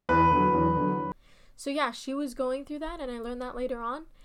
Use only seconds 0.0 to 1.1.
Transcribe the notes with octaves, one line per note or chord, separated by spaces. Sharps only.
E2 B4
D3 F#3
E2
D3 F#3